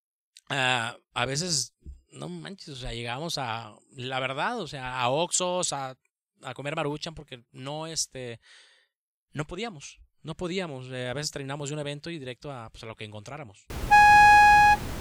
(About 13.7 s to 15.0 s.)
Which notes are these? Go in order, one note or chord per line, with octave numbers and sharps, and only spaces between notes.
G#5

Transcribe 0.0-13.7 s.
ah, a veces, no manches, o sea, llegábamos a, la verdad, o sea, a Oxos, a, a comer maruchan, porque no, este, no podíamos, no podíamos. Eh, a veces terminamos de un evento y directo a, pues, a lo que encontráramos.